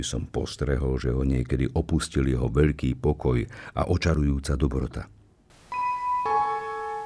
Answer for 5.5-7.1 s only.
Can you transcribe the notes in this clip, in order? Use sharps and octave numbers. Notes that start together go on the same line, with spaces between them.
B5 D#7
A4 G#5 C#6